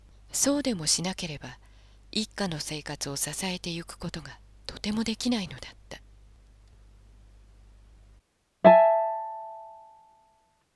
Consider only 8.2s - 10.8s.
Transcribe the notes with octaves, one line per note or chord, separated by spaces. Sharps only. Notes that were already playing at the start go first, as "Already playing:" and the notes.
E5 G#5 A5